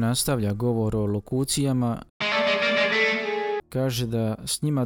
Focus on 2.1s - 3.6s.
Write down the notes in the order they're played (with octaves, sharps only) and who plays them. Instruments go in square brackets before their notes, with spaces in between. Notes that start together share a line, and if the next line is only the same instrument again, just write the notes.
[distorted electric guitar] G#3
[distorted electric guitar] A3 [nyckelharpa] D5
[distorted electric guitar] G#3
[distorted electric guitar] A#3 [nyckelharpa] D5
[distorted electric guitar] G#3
[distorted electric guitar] A3 [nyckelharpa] A4
[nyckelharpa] G#4